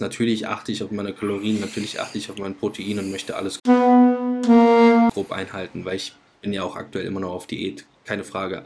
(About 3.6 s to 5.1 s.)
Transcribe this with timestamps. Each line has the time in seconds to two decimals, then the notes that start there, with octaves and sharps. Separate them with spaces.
3.67 B3
4.46 A#3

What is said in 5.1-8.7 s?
grob einhalten, weil ich bin ja auch aktuell immer noch auf Diät, keine Frage.